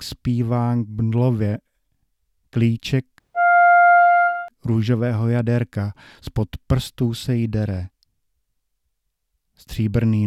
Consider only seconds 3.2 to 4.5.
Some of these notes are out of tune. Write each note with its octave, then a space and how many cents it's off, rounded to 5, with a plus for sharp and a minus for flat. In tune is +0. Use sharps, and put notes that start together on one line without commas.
F5 +5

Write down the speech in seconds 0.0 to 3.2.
zpívá k bndlově, klíček